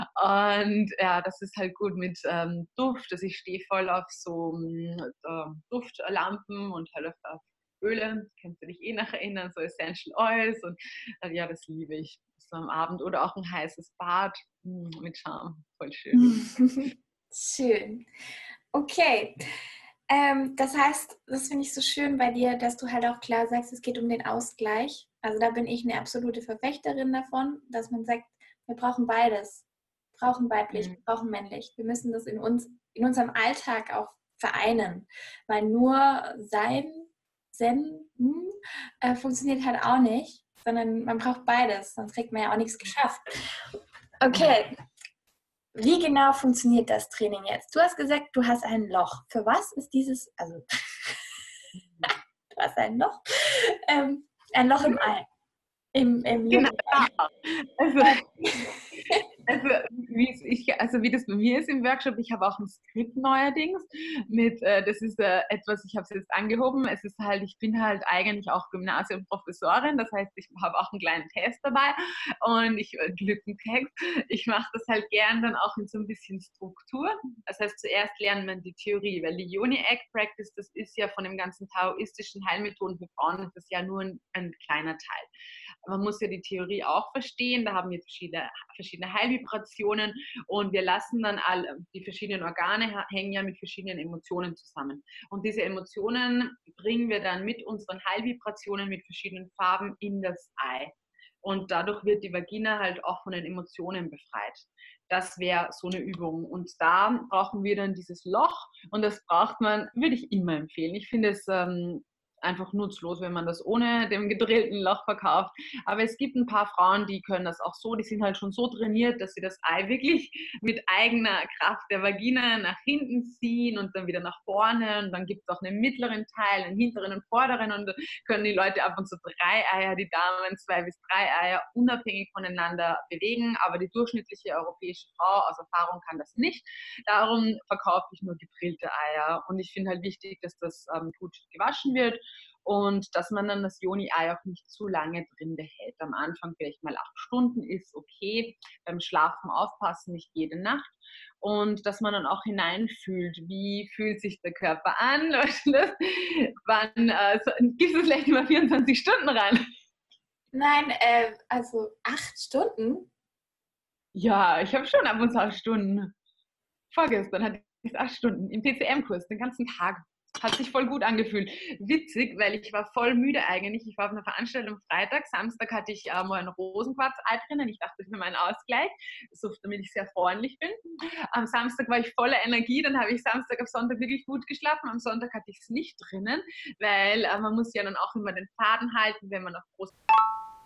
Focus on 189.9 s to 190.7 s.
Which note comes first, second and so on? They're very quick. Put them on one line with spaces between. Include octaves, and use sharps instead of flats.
A5 C#6 E6